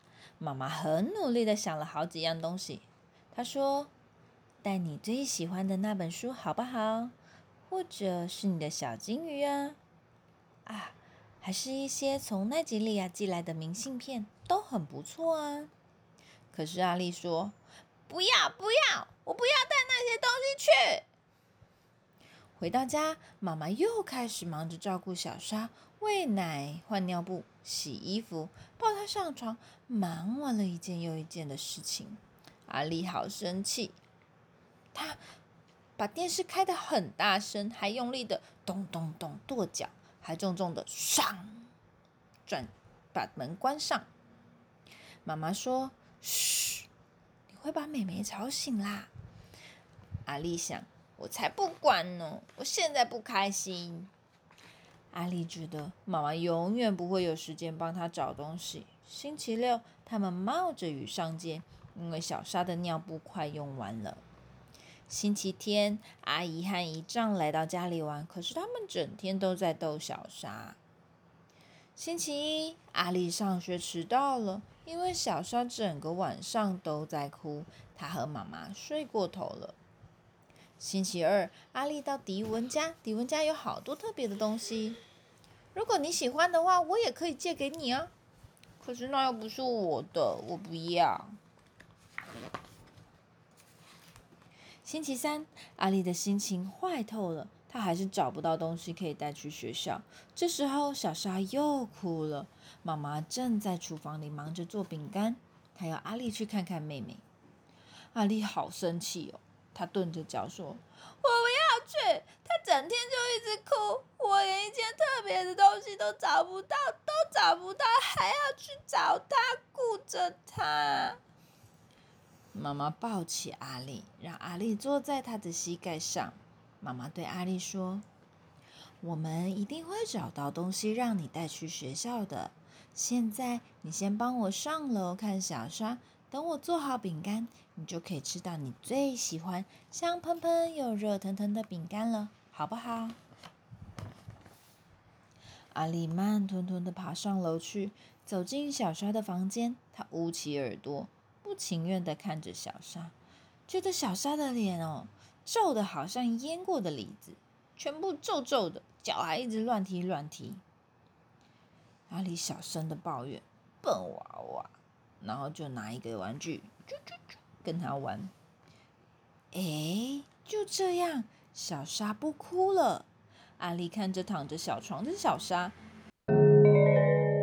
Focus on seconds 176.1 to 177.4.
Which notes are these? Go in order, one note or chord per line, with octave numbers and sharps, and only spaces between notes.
D3 F3 G#3 G#4
D#5
D5
C5
B4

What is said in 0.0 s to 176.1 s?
妈妈很努力的想了好几样东西。她说：“带你最喜欢的那本书好不好？或者是你的小金鱼啊？啊，还是一些从奈吉利亚寄来的明信片，都很不错啊。”可是阿丽说：“不要不要，我不要带那些东西去。”回到家，妈妈又开始忙着照顾小沙，喂奶、换尿布、洗衣服、抱她上床，忙完了一件又一件的事情。阿丽好生气，她把电视开得很大声，还用力的咚咚咚跺脚，还重重的唰转把门关上。妈妈说。会把美美吵醒啦。阿丽想，我才不管呢，我现在不开心。阿丽觉得妈妈永远不会有时间帮她找东西。星期六，他们冒着雨上街，因为小沙的尿布快用完了。星期天，阿姨和姨丈来到家里玩，可是他们整天都在逗小沙。星期一，阿丽上学迟到了，因为小沙整个晚上都在哭，她和妈妈睡过头了。星期二，阿丽到迪文家，迪文家有好多特别的东西，如果你喜欢的话，我也可以借给你哦。可是那又不是我的，我不要。星期三，阿丽的心情坏透了，她还是找不到东西可以带去学校。这时候，小沙又哭了。妈妈正在厨房里忙着做饼干，她要阿丽去看看妹妹。阿丽好生气哦，她顿着脚说：“我不要去！她整天就一直哭，我连一件特别的东西都找不到，都找不到，还要去找她，顾着她。”妈妈抱起阿丽，让阿丽坐在她的膝盖上。妈妈对阿丽说：“我们一定会找到东西让你带去学校的。现在，你先帮我上楼看小沙，等我做好饼干，你就可以吃到你最喜欢、香喷喷又热腾腾的饼干了，好不好？”阿丽慢吞吞的爬上楼去，走进小沙的房间，她捂起耳朵。不情愿的看着小沙，觉得小沙的脸哦皱的好像腌过的李子，全部皱皱的，脚还一直乱踢乱踢。阿里小声的抱怨：“笨娃娃。”然后就拿一个玩具，啾啾啾，跟他玩。哎，就这样，小沙不哭了。阿丽看着躺着小床的小沙，